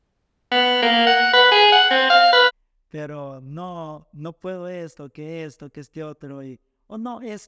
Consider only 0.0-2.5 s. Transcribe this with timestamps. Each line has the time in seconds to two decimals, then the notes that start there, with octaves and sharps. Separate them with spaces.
0.52 B3
0.82 A#3
1.07 F#5
1.33 B4
1.52 G#4
1.72 F#5
1.91 C4
2.10 F5
2.33 B4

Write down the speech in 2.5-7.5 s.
pero no, no puedo esto, que esto, que este otro. Y, o no, es